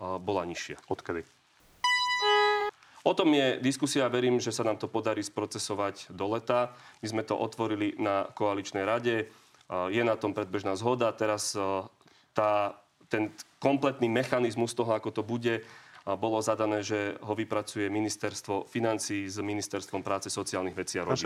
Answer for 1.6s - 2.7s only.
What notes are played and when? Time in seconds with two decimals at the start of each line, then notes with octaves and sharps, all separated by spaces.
1.84 B5
2.21 G#4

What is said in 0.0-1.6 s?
bola nižšia. Odkedy?